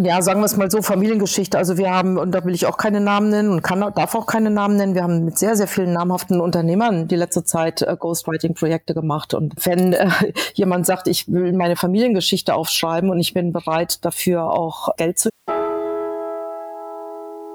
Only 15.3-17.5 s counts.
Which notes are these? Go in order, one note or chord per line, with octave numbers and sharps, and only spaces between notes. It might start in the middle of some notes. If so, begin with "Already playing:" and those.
E4 G#4 E5 A5